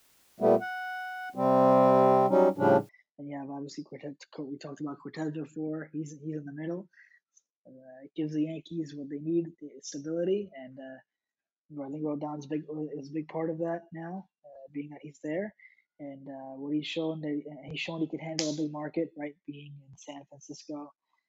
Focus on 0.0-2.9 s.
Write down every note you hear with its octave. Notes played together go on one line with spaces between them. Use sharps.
A#2 G3 A3 B3
F#5
C3 G3 C4
F#3 G3 C#4 D#4
A2 C#3 F3 G3 C#4 D4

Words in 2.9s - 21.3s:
and you have obviously Cortes. We talked about Cortes before. He's he's in the middle. Uh, it gives the Yankees what they need, stability, and uh, I think Rodon's big is a big part of that now, uh, being that he's there, and uh, what he's shown that he's shown he could handle a big market, right? Being in San Francisco,